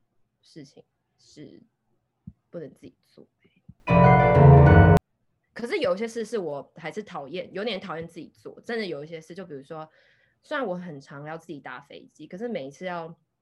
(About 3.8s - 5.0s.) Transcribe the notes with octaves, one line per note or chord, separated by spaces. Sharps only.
F1 A#1 D5 B5 D#7
F#5 F#6 G6 C7
A4 B4 D5
E2 C#3 A#3 C4
D#2 D5
G#1 C#2 F#2 E3 F#6 C#7